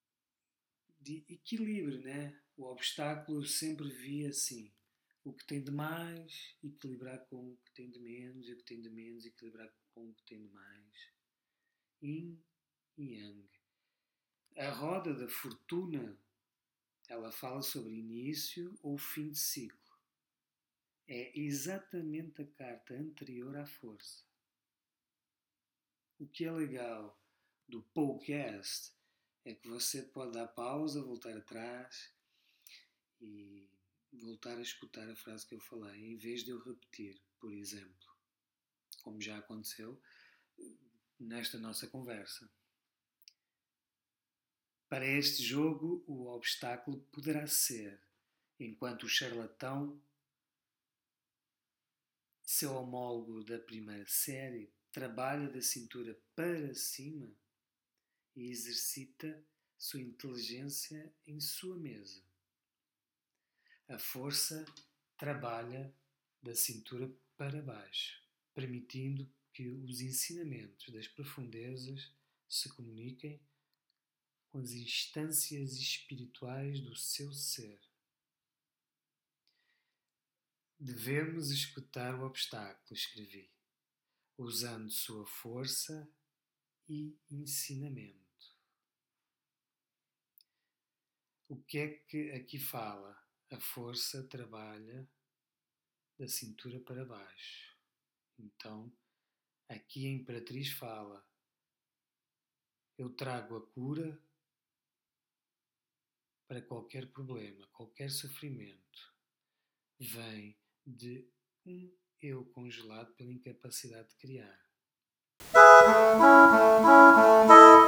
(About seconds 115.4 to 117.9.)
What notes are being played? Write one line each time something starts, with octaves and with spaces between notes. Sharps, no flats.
G#4 B4 E5
A3
C#4 E4
A3
C#4 E4
A3
E4 A4 D#5